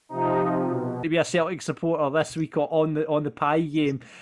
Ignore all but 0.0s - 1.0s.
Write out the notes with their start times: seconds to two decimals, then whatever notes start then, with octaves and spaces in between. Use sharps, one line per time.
0.09 C3 F3 D#4
0.38 C3 F3
0.67 B2